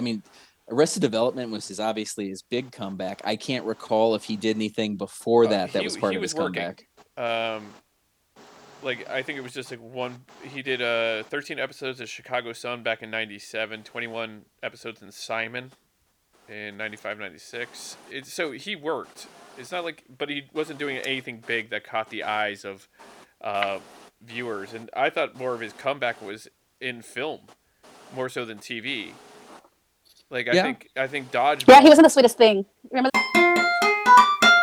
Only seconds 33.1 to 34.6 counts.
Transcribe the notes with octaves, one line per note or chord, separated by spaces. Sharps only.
C6
F4
F5
G#4
B4
D6
F5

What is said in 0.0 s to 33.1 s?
I mean, Arrested Development was his obviously his big comeback. I can't recall if he did anything before Uh, that that was part he of his working. comeback. um, like I think it was just like one. He did uh 13 episodes of Chicago Sun back in '97, 21 episodes in Simon in '95, '96. It's so he worked. It's not like, but he wasn't doing anything big that caught the eyes of uh, viewers. And I thought more of his comeback was in film, more so than TV. Like I Yeah. think I think Dodge. Yeah, he was in the sweetest thing. Remember?